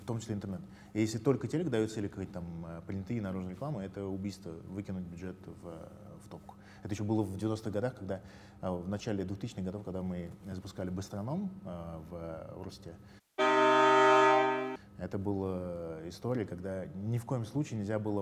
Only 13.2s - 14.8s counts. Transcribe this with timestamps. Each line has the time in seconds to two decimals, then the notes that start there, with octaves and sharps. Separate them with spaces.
13.38 C3 D#4 G4